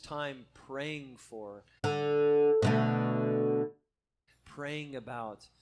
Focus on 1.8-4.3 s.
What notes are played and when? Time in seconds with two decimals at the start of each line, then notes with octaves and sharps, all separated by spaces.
1.84 D3
2.62 B2 D3 A3